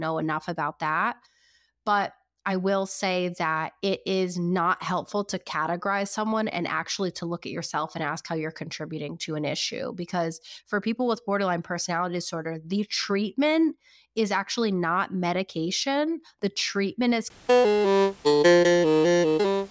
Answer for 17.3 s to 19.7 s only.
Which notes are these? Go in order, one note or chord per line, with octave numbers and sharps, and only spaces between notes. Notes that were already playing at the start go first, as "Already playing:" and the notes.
B3
G#3
G3
D3
F3
F3
D#3
F3
D#3
G#3
G3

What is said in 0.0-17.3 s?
know enough about that, but I will say that it is not helpful to categorize someone and actually to look at yourself and ask how you're contributing to an issue. Because for people with borderline personality disorder, the treatment is actually not medication. The treatment is